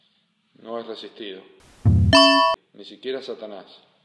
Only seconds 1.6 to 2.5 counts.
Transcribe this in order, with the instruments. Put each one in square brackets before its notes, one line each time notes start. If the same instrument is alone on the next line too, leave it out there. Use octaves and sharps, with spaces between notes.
[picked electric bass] E2 G2 A#2
[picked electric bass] C#4 [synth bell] E5 B5 C#6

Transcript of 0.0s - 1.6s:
No es resistido,